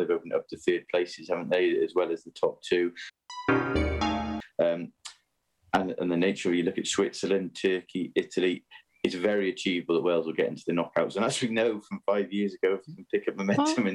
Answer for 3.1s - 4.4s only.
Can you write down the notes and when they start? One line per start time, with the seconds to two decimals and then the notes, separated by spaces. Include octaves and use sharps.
3.30 B5
3.48 B2 D3 C#4 D#4 F4 G4
3.74 G#1 D#2 D5 C#7
4.01 A3 D#4 F5 G#5